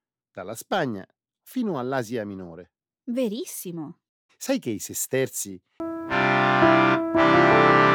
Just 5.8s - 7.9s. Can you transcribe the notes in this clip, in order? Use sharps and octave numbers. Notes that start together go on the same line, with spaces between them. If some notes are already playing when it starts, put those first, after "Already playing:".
Already playing: E4
C3 G3 D4 F4
E4
C3 E3 G3 D4 E4 G4
F4
A4
A4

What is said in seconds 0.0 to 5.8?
dalla Spagna fino all'Asia minore. Verissimo. Sai che i sesterzi